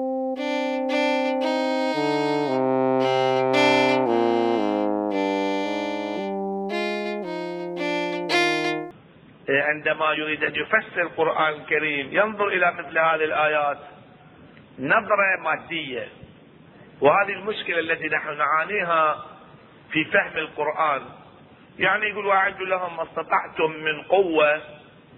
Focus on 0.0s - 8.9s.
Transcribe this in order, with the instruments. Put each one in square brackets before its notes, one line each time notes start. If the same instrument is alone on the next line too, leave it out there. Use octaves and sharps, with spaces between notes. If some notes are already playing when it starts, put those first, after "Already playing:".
Already playing: [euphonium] C4
[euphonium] C4 [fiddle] D4
[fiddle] D4
D#4
[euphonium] D3
C3
[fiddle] C4
D4
[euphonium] A#2 [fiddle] C4
[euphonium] G#2
[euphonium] G2 [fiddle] D4
[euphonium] G#2
G3
[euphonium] G#3 [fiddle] F4
[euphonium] F3 [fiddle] D#4
[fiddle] D4
[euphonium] D#3 [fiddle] F4